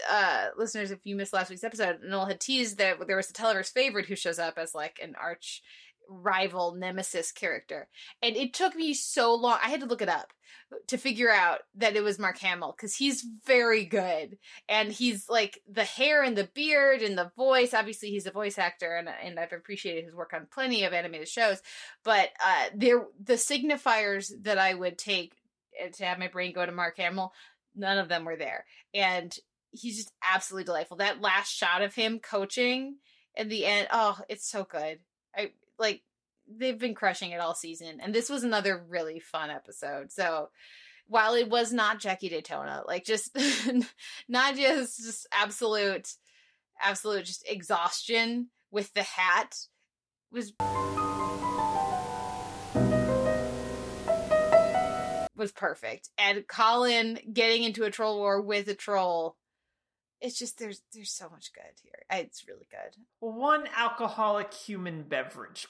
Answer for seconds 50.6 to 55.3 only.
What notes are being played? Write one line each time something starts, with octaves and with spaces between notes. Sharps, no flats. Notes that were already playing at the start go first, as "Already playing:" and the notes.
Already playing: G2 A5
C6
D#6
C6
B5
A5
G5
F#5
C2 B2 D#5
D#5
C5
D#5
E5
D#5
E5
F#5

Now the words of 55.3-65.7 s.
was perfect. And Colin getting into a troll war with a troll it's just there's there's so much good here. It's really good. One alcoholic human beverage,